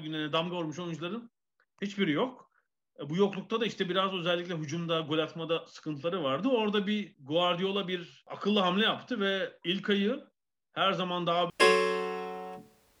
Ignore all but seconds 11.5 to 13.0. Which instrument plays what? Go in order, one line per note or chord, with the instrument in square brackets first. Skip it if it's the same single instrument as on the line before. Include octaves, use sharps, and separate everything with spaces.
[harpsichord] F#3 C#4 A4 C5 C#5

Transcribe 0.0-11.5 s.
günlerine damga vurmuş oyuncuların hiçbiri yok. E, bu yoklukta da işte biraz özellikle hücumda, gol atmada sıkıntıları vardı. Orada bir Guardiola bir akıllı hamle yaptı ve İlkay'ı her zaman daha